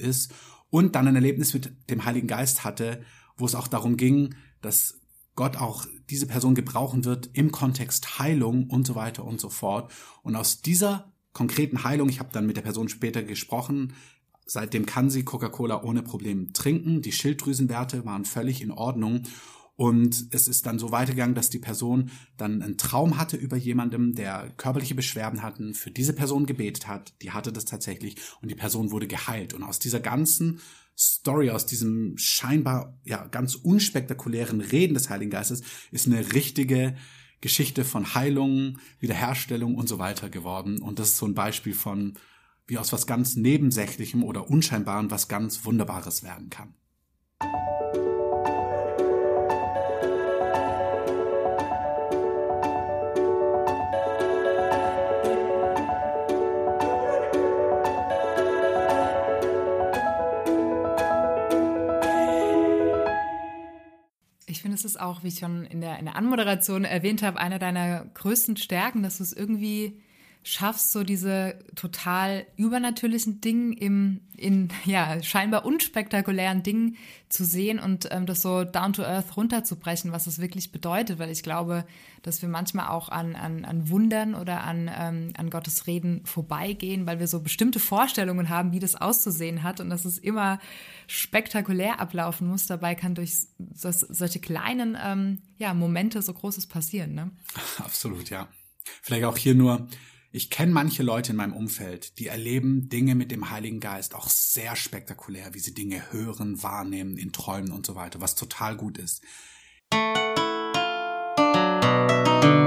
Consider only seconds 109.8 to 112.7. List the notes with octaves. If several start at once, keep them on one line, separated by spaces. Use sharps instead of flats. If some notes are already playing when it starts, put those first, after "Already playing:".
A3
F#5
E4
F4
D4
F#3
B2
E5
D#4
D3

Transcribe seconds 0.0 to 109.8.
ist und dann ein Erlebnis mit dem Heiligen Geist hatte, wo es auch darum ging, dass Gott auch diese Person gebrauchen wird im Kontext Heilung und so weiter und so fort. Und aus dieser konkreten Heilung, ich habe dann mit der Person später gesprochen, seitdem kann sie Coca-Cola ohne Problem trinken. Die Schilddrüsenwerte waren völlig in Ordnung. Und es ist dann so weitergegangen, dass die Person dann einen Traum hatte über jemandem, der körperliche Beschwerden hatten, für diese Person gebetet hat. Die hatte das tatsächlich und die Person wurde geheilt. Und aus dieser ganzen Story, aus diesem scheinbar ja ganz unspektakulären Reden des Heiligen Geistes ist eine richtige Geschichte von Heilung, Wiederherstellung und so weiter geworden. Und das ist so ein Beispiel von, wie aus was ganz Nebensächlichem oder Unscheinbaren was ganz Wunderbares werden kann. Ist es auch, wie ich schon in der, in der Anmoderation erwähnt habe, einer deiner größten Stärken, dass du es irgendwie schaffst, so diese total übernatürlichen Dinge im, in, ja, scheinbar unspektakulären Dingen zu sehen und ähm, das so down to earth runterzubrechen, was es wirklich bedeutet, weil ich glaube, dass wir manchmal auch an, an, an Wundern oder an, ähm, an Gottes Reden vorbeigehen, weil wir so bestimmte Vorstellungen haben, wie das auszusehen hat und dass es immer spektakulär ablaufen muss. Dabei kann durch so, solche kleinen ähm, ja, Momente so Großes passieren. Ne? Absolut, ja. Vielleicht auch hier nur, ich kenne manche Leute in meinem Umfeld, die erleben Dinge mit dem Heiligen Geist auch sehr spektakulär, wie sie Dinge hören, wahrnehmen, in Träumen und so weiter, was total gut ist.